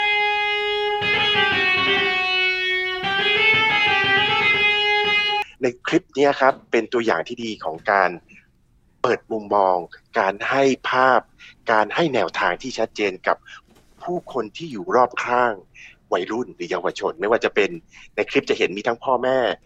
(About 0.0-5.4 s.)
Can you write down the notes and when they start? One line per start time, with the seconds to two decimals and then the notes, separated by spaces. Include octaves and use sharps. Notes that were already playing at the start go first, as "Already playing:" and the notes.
Already playing: G#4
1.02 G#4
1.14 A4
1.19 G#4
1.36 G4
1.52 F#4
1.77 F#4
1.88 G4
1.97 F#4
3.04 G4
3.20 G#4
3.37 A4
3.54 A4
3.71 G#4
3.88 G4
4.04 G4
4.17 G#4
4.29 A4
4.41 G#4
4.55 G#4
5.05 G#4